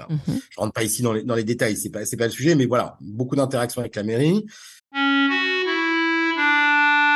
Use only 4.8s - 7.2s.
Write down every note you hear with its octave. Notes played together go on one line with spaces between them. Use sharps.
C#4
F#4
E4
D4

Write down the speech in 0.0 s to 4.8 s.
Enfin, mm je rentre pas ici dans les, dans les détails, c'est pas c'est pas le sujet, mais voilà, beaucoup d'interactions avec la mairie euh,